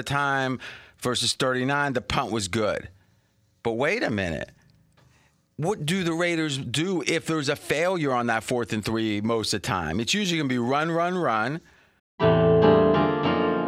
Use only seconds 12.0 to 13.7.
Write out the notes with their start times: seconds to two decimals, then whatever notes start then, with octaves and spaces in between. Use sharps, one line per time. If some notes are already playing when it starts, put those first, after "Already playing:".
12.20 E2 A2 C3 A3 G4 B5
12.62 G3 A3 A#3 D4 G#4 C5
12.94 D3 A#3 F4 G#4 D5
13.23 F#2 F3 A#3 D#4 F4 D5